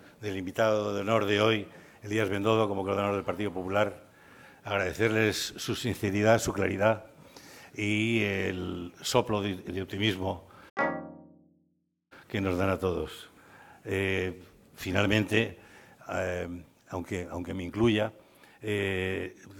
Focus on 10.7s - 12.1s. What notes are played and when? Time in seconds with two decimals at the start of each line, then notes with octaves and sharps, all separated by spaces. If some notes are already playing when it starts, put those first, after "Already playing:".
10.77 F2 D#3 A#3 C#4 G4